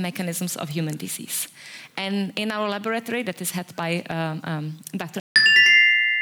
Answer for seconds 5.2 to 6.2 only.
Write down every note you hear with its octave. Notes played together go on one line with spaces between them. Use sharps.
A6
F7
B6
C7